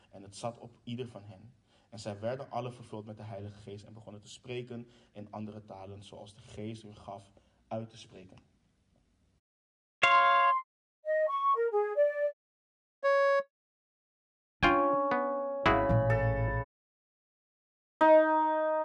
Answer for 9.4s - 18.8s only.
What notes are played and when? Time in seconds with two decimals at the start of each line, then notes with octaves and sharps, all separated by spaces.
10.03 C#5 F5 C6
11.05 D#5
11.27 C#6
11.55 A#4
11.71 G#4
11.95 D5
13.04 C#5
14.63 C#4 D4 F4 G5 G#5
15.11 B3
15.66 G#1 C#3 E4 F#4 G#4 B5
15.89 A1 A#2
16.10 A4
18.01 D#4